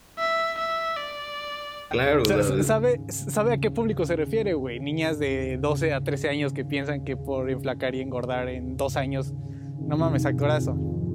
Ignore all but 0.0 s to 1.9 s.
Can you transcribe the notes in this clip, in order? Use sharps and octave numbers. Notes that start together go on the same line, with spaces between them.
E5
E5
D5